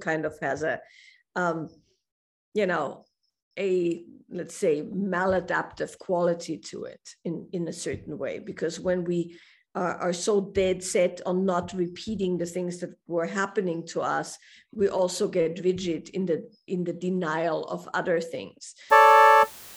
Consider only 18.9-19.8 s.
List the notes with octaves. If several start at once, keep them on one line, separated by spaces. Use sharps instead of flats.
A4 C#5 D5 A5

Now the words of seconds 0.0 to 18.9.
kind of has a um, you know a let's say maladaptive quality to it in in a certain way? Because when we are, are so dead set on not repeating the things that were happening to us we also get rigid in the in the denial of other things.